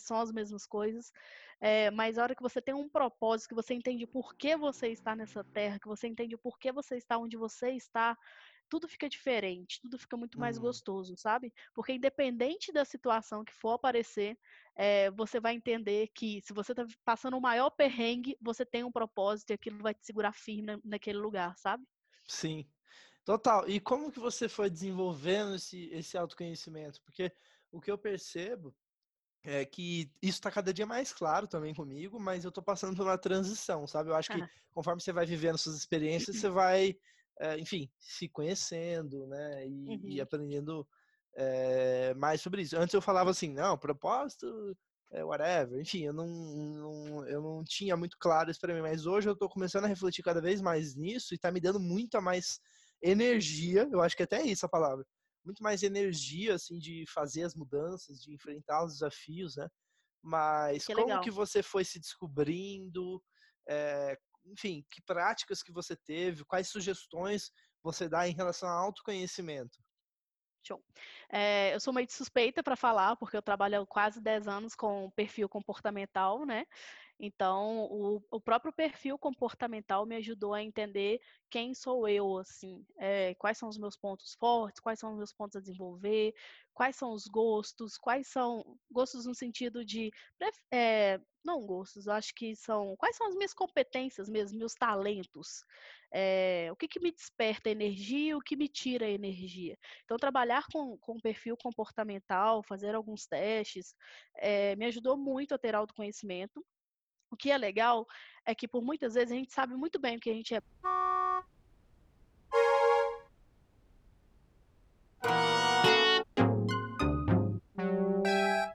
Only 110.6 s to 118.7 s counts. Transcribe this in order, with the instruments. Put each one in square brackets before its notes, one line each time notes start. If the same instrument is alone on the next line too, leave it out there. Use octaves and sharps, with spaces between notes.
[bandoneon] F#4 [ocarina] D6
[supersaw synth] A#4 C#5 G#5 C6
[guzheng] A#2 E3 [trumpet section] G3 A#4 F#5 [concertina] A#3 B3
[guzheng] A3 C#4 F5 [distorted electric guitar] F#4
[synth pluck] A2 F#3 A#3 C4 G#4
C6 F#6
D2 C3 D4 D#6
G#2 C3 F3 F#3
[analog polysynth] F#3 [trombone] G3
[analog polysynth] E5 G#5 [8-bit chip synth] G5